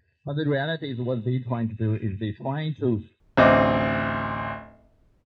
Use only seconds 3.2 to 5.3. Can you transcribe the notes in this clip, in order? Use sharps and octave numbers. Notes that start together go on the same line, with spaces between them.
A1 D2 C4 D#5 D6